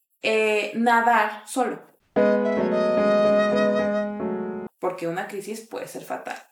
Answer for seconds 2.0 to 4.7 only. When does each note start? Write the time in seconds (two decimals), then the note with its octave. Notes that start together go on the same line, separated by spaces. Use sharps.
2.16 G#3 B3 D#5
2.44 E5
2.57 F#3 A3 C#5
2.70 D#5
2.97 G#3
3.25 G#3
3.52 G#3 B3
3.79 G#3
4.20 F#3 A3